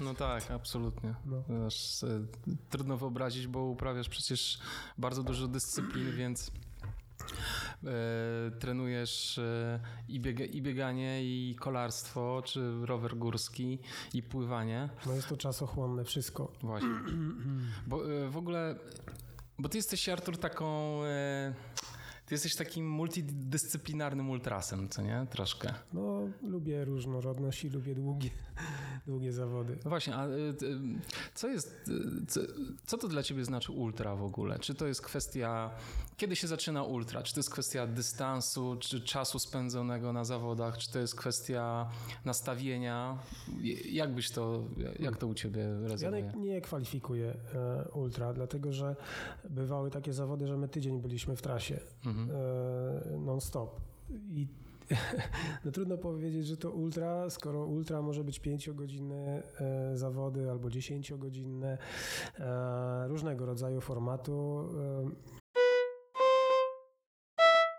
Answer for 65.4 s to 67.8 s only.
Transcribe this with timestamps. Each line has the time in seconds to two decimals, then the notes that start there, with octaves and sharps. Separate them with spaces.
65.56 B4
66.17 C5
67.39 E5